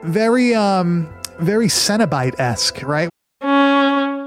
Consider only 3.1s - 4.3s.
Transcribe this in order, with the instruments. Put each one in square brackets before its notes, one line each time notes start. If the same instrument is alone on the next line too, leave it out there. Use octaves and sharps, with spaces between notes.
[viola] C#4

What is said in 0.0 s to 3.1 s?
Very um very Cenobite esque, right?